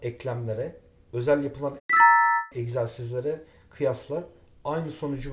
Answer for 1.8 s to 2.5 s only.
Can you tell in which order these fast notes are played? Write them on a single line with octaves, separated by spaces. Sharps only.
B6 E6 A6 A#5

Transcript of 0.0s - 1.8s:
eklemlere, özel yapılan